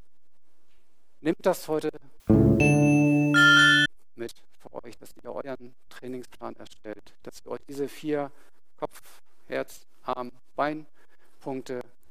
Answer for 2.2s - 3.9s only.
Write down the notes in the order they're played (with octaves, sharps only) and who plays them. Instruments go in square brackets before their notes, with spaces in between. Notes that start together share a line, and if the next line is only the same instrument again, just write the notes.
[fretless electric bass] C#2 A2
[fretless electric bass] D3 [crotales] E7
[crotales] F6 A6 G7
F#6 A6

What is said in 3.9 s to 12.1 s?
mit für euch, dass ihr euren Trainingsplan erstellt, dass ihr euch diese vier Kopf, Herz, Arm, Beinpunkte